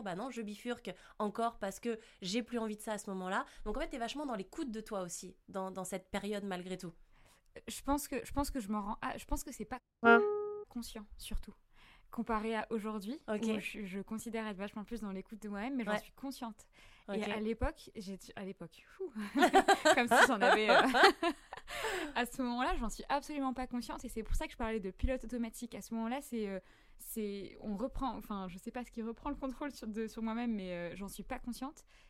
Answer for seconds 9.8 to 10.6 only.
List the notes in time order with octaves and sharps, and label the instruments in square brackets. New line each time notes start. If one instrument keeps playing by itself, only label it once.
[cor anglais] A#3 [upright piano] G#4